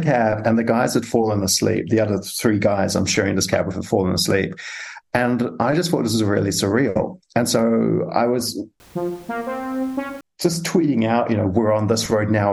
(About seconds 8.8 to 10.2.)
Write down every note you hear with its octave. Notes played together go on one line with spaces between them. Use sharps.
F3
A#3
C4
C#4